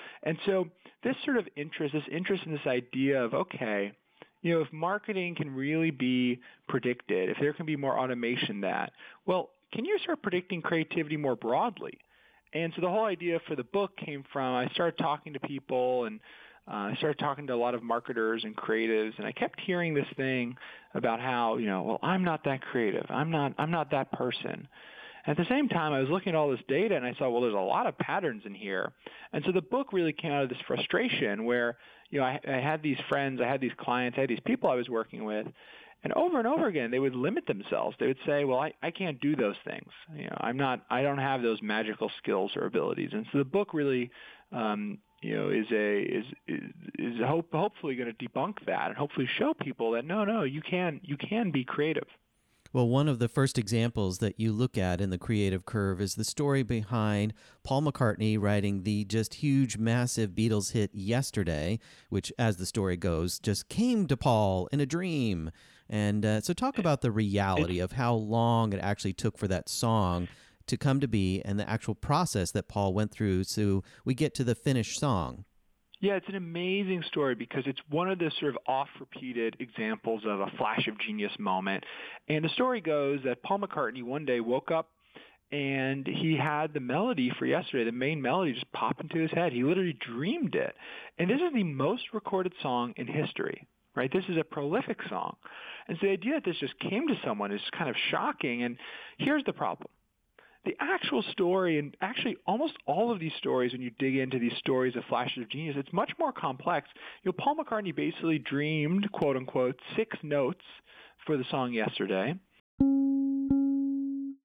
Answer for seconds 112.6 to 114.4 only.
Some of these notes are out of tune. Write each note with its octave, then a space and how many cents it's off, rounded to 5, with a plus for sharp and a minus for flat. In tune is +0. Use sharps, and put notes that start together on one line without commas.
C#4 -25
C#4 -15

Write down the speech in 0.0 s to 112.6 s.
And so this sort of interest, this interest in this idea of, okay, you know, if marketing can really be predicted, if there can be more automation that, well, can you start predicting creativity more broadly? And so the whole idea for the book came from I started talking to people and uh, I started talking to a lot of marketers and creatives, and I kept hearing this thing about how you know, well, I'm not that creative. I'm not. I'm not that person. At the same time, I was looking at all this data, and I saw, well, there's a lot of patterns in here. And so the book really came out of this frustration where, you know, I, I had these friends, I had these clients, I had these people I was working with, and over and over again, they would limit themselves. They would say, well, I, I can't do those things. You know, I'm not, I don't have those magical skills or abilities. And so the book really, um, you know, is a is is, is hope, hopefully going to debunk that and hopefully show people that no, no, you can you can be creative. Well, one of the first examples that you look at in the creative curve is the story behind Paul McCartney writing the just huge, massive Beatles hit Yesterday, which, as the story goes, just came to Paul in a dream. And uh, so, talk about the reality of how long it actually took for that song to come to be and the actual process that Paul went through so we get to the finished song. Yeah, it's an amazing story because it's one of the sort of oft-repeated examples of a flash of genius moment. And the story goes that Paul McCartney one day woke up and he had the melody for yesterday, the main melody just pop into his head. He literally dreamed it. And this is the most recorded song in history, right? This is a prolific song. And so the idea that this just came to someone is kind of shocking. And here's the problem the actual story, and actually almost all of these stories, when you dig into these stories of flashes of genius, it's much more complex. You know, Paul McCartney basically dreamed, quote unquote, six notes for the song yesterday.